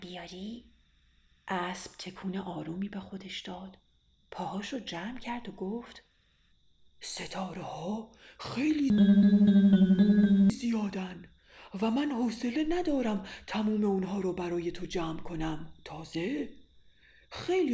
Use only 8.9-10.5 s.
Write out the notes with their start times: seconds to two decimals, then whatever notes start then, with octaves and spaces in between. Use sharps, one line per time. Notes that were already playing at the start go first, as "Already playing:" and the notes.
Already playing: G#3
8.98 G3
9.23 G#3
9.47 G3
9.73 F#3
9.99 G#3
10.23 G3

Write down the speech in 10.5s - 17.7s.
زیادن و من حوصله ندارم تموم اونها رو برای تو جمع کنم. تازه خیلی